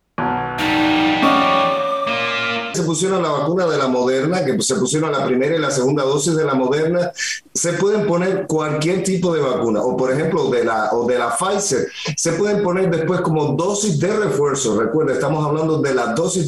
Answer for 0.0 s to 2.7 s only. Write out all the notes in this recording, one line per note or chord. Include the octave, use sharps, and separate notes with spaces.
B1 F#3
F2 G3 D#4
C#4 D#5 F#5 D6
A#3 F4